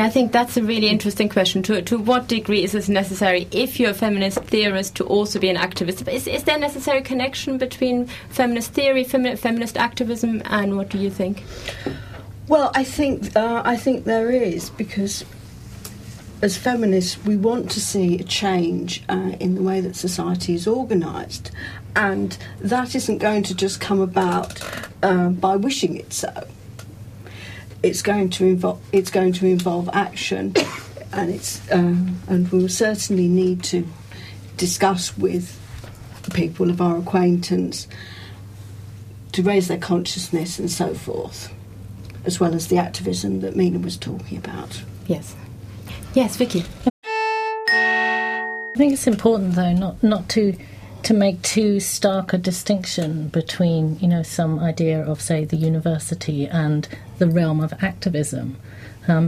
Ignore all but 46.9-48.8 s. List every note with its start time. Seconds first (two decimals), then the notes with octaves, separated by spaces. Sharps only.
47.05 A4
47.68 A3 F#4 A#6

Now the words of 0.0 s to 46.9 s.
I think that's a really interesting question. To to what degree is this necessary, if you're a feminist theorist, to also be an activist? Is, is there a necessary connection between feminist theory, femi- feminist activism, and what do you think? Well, I think uh, I think there is because as feminists we want to see a change uh, in the way that society is organised, and that isn't going to just come about uh, by wishing it so. It's going to involve it's going to involve action, and it's um, and we will certainly need to discuss with people of our acquaintance to raise their consciousness and so forth as well as the activism that Meena was talking about. Yes. Yes, Vikki. I